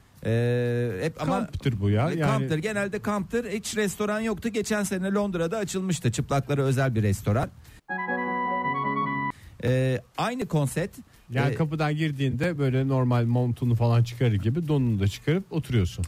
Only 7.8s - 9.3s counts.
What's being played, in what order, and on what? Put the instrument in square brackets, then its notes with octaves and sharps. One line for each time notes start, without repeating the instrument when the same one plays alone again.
[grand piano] F#3 [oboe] G#5
[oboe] B5
[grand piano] B3 F#4 C#5 [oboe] G#5
[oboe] B5
[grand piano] F#3
B3 F#4 C#5
[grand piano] C#3 [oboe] B5
[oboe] C#6
[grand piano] G#3 C#4 [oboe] B5
[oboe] C#6
[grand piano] C#3 [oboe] B5